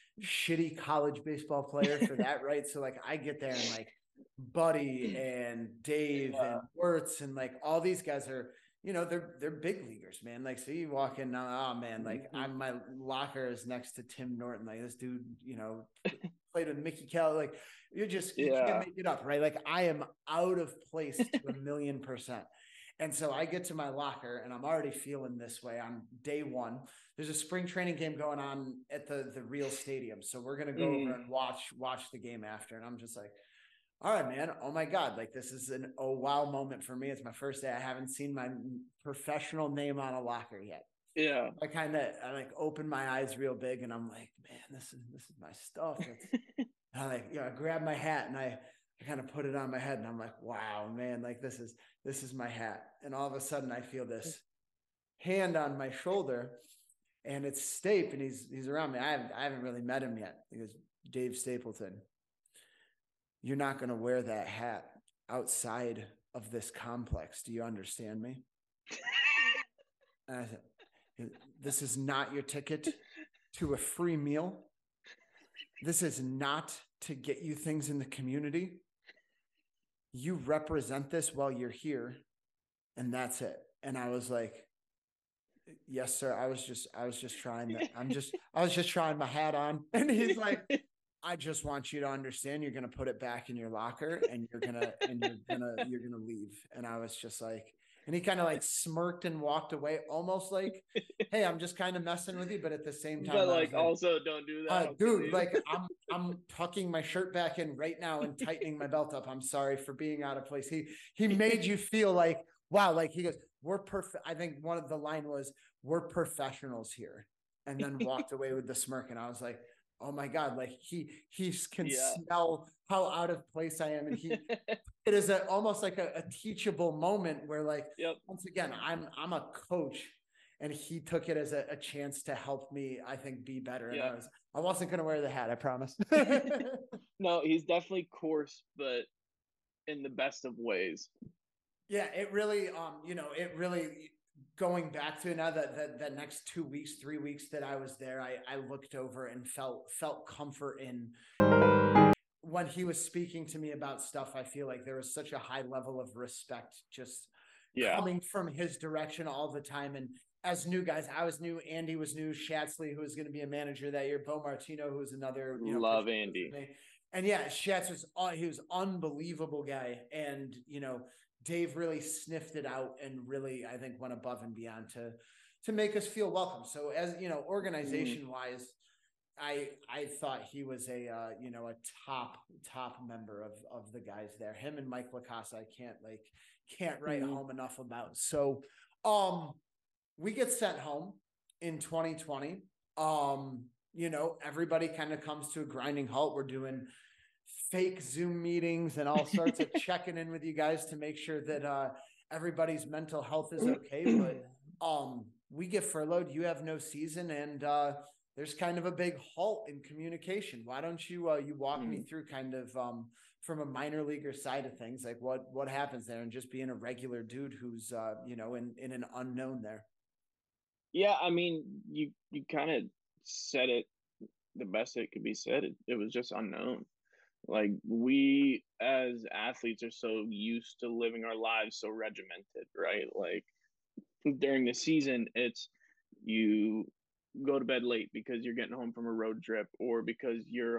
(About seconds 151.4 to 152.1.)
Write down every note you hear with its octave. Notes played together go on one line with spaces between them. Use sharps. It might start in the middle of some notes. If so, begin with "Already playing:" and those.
Already playing: G#2 D#3 G3 C5
A#4
B4
D#3 G3 G#4